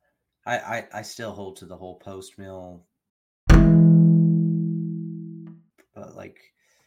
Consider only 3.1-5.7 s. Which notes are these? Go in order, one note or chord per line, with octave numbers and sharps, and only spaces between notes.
E3 G#3